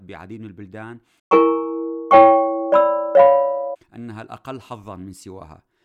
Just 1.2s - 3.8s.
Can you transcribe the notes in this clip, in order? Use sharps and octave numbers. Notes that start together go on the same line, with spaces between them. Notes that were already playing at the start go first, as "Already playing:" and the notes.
E4 A#4 G#5 A#5 C#6
E4 C#5 G5 C#6
D5 B5 E6
C#5 F5 B5